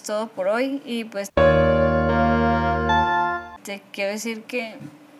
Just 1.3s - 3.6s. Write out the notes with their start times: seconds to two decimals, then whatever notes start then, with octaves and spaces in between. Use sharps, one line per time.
1.37 D#2 F4 C#5 D5
2.09 A#3
2.90 A5